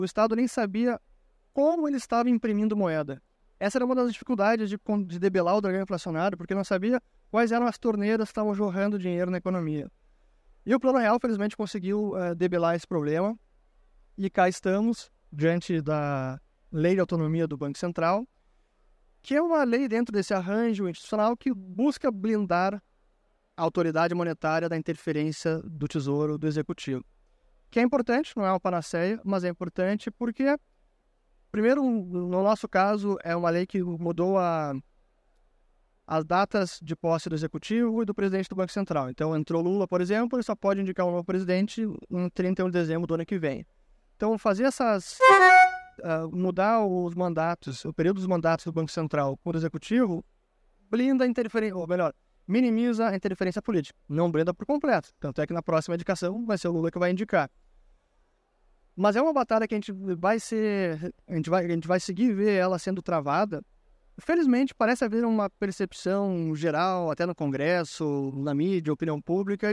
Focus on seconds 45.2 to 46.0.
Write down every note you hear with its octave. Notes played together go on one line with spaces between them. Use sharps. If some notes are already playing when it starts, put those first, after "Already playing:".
C5
G4
F#4
F#5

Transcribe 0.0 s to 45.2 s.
Estado nem sabia como ele estava imprimindo moeda. Essa era uma das dificuldades de, de debelar o dragão inflacionário, porque não sabia quais eram as torneiras que estavam jorrando dinheiro na economia. E o Plano Real, felizmente, conseguiu uh, debelar esse problema. E cá estamos, diante da, Lei de Autonomia do Banco Central, que é uma lei dentro desse arranjo institucional que busca blindar a autoridade monetária da interferência do Tesouro do Executivo. Que é importante, não é uma panaceia, mas é importante porque, primeiro, no nosso caso, é uma lei que mudou a, as datas de posse do Executivo e do presidente do Banco Central. Então, entrou Lula, por exemplo, ele só pode indicar um novo presidente em 31 de dezembro do ano que vem. Então, fazer essas.